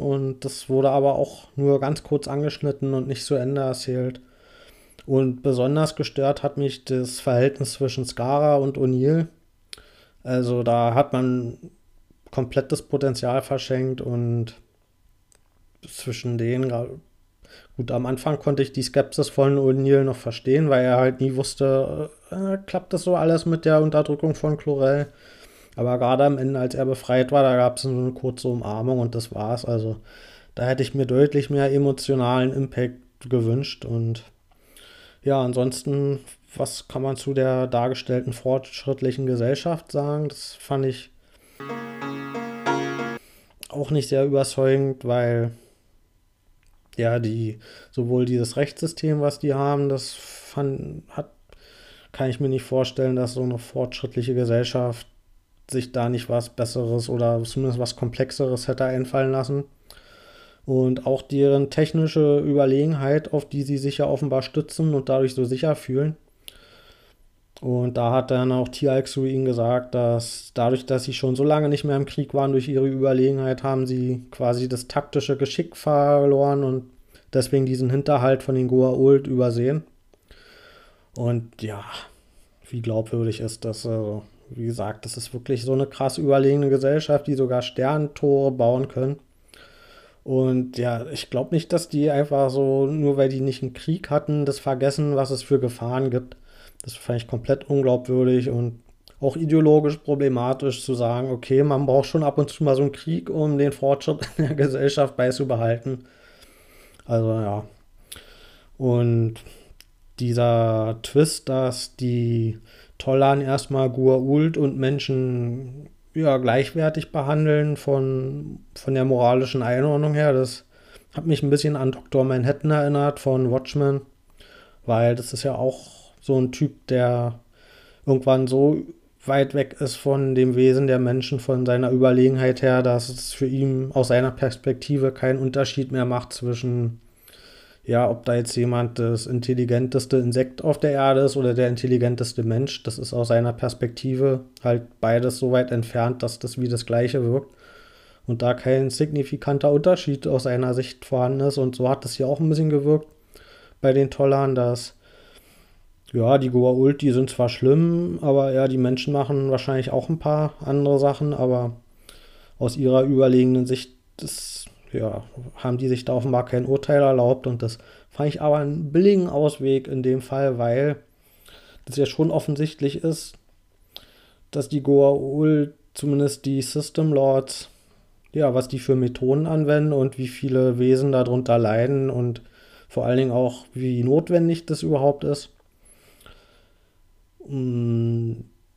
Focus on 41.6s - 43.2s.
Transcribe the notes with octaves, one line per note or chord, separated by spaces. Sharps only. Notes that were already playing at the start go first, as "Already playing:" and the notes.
Already playing: C#3 G#4
A#3
C#3
A#3
C#3 F4 A#4
A#3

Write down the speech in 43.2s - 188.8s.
auch nicht sehr überzeugend, weil ja, die, sowohl dieses Rechtssystem, was die haben, das fand, hat, kann ich mir nicht vorstellen, dass so eine fortschrittliche Gesellschaft sich da nicht was Besseres oder zumindest was Komplexeres hätte einfallen lassen. Und auch deren technische Überlegenheit, auf die sie sich ja offenbar stützen und dadurch so sicher fühlen. Und da hat dann auch Tialk zu ihnen gesagt, dass dadurch, dass sie schon so lange nicht mehr im Krieg waren, durch ihre Überlegenheit, haben sie quasi das taktische Geschick verloren und deswegen diesen Hinterhalt von den Goa'uld übersehen. Und ja, wie glaubwürdig ist das? Also, wie gesagt, das ist wirklich so eine krass überlegene Gesellschaft, die sogar Sterntore bauen können. Und ja, ich glaube nicht, dass die einfach so, nur weil die nicht einen Krieg hatten, das vergessen, was es für Gefahren gibt. Das fand ich komplett unglaubwürdig und auch ideologisch problematisch zu sagen, okay, man braucht schon ab und zu mal so einen Krieg, um den Fortschritt in der Gesellschaft beizubehalten. Also ja. Und dieser Twist, dass die Tollan erstmal Gua'uld und Menschen ja, gleichwertig behandeln von, von der moralischen Einordnung her, das hat mich ein bisschen an Dr. Manhattan erinnert von Watchmen, weil das ist ja auch so ein Typ, der irgendwann so weit weg ist von dem Wesen der Menschen, von seiner Überlegenheit her, dass es für ihn aus seiner Perspektive keinen Unterschied mehr macht zwischen, ja, ob da jetzt jemand das intelligenteste Insekt auf der Erde ist oder der intelligenteste Mensch. Das ist aus seiner Perspektive halt beides so weit entfernt, dass das wie das Gleiche wirkt. Und da kein signifikanter Unterschied aus seiner Sicht vorhanden ist. Und so hat das hier auch ein bisschen gewirkt bei den Tollern, dass ja, die Goa'uld, die sind zwar schlimm, aber ja, die Menschen machen wahrscheinlich auch ein paar andere Sachen, aber aus ihrer überlegenen Sicht das, ja, haben die sich da offenbar kein Urteil erlaubt und das fand ich aber einen billigen Ausweg in dem Fall, weil das ja schon offensichtlich ist, dass die Goa'uld, zumindest die System Lords, ja, was die für Methoden anwenden und wie viele Wesen darunter leiden und vor allen Dingen auch, wie notwendig das überhaupt ist. Mm,